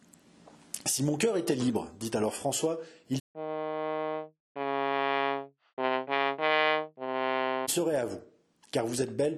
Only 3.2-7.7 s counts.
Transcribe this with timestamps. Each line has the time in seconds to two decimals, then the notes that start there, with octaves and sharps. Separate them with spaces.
3.37 D#3
4.57 C#3
5.78 C3
6.09 C#3
6.39 D#3
7.00 C3